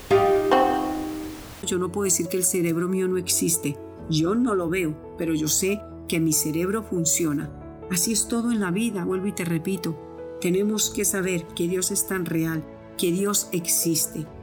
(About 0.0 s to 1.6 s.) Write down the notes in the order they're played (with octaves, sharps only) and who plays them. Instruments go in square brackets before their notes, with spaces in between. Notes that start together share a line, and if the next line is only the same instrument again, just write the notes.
[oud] D#4 F4 G4
[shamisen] C4 F#4